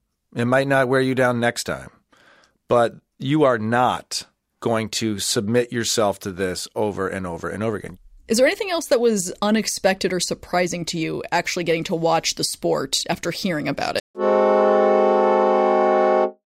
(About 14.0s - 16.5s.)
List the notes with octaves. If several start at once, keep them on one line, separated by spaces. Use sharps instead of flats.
G#3 C4 F#4 A4